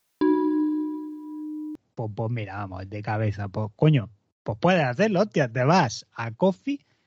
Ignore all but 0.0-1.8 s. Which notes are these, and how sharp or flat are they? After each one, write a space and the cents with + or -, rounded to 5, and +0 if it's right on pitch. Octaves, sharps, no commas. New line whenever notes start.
D#4 -35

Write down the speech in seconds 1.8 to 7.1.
pues, pues mira, vamos, de cabeza, pues coño, pues puedes hacerlo, hostia, te vas a Coffee